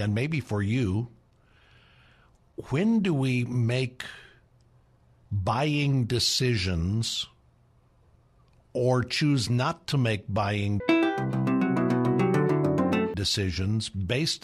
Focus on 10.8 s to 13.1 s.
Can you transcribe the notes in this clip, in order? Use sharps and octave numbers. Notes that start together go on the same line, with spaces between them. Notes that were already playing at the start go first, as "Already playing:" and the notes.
Already playing: B4
E4
G4
C2
C2
C3
F#3
B2 E4
B2
C2 F#4
F#3 G4
D3 A4
F#4
D3 E4
F#2 D4
F#2 C4
A3 A4